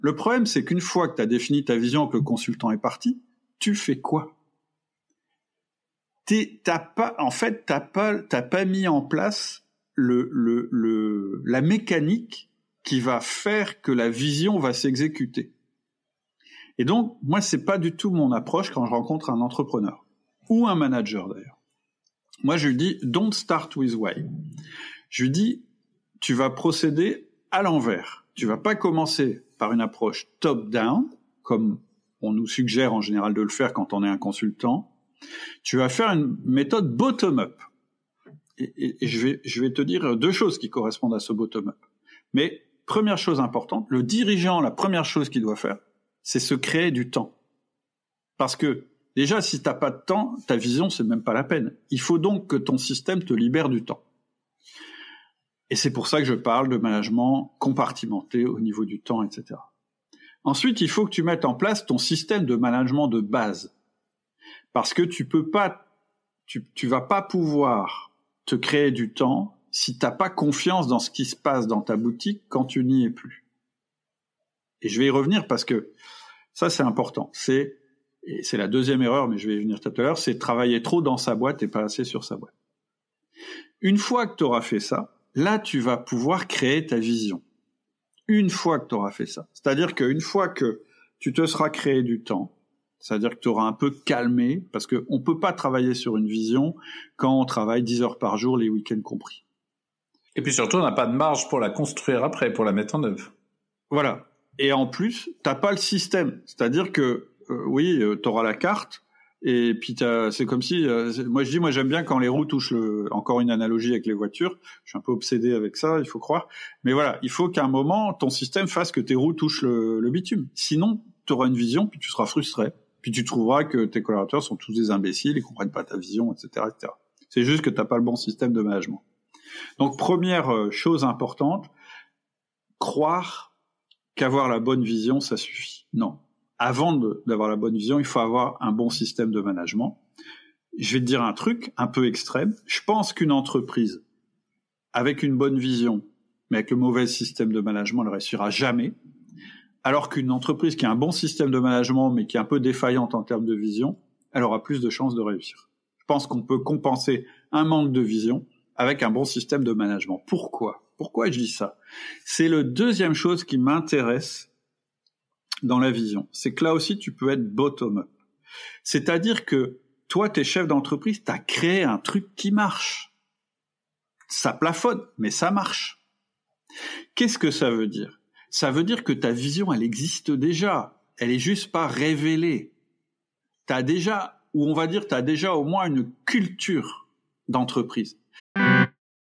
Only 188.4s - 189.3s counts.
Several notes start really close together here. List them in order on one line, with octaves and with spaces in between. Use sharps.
G3 B3 F#3 C3